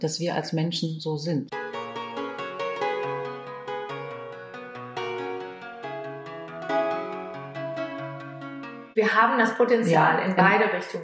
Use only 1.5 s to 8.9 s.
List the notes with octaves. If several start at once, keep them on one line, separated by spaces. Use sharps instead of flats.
A#3 G#4 B4
A#2 A#4 C#5
A#3 A#4 C#5
C#4 G#4 B4
F#3 C#5
F#3 A#4 C#5
A#4
B3 G#4 B4
C#3
B3
G#3
B3 G#4 B4
C#3 A#4 C#5
B2
F#3
B3
B2
A#2 F#4 A#4
C#4
F#3
A#3
C#3 E4 G#4
C#3
E3
E2
F#4
C#4 E4 G#4
F#3
F#2
C#3
C#3 E4
C#4 E4
C#3
C#3
C#4
A#3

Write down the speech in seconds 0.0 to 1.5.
dass wir als Menschen so sind.